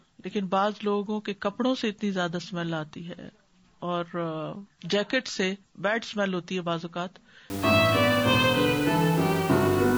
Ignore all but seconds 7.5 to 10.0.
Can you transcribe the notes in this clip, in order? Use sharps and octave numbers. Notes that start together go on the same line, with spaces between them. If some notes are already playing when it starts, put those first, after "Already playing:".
Already playing: G2
A1 E5
B3 D5
E1 C5
D3 B4
E3 A4
F#2 G4
G1 F#4
B3